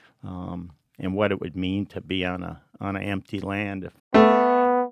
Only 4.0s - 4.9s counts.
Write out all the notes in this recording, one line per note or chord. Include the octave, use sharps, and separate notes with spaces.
A3 B3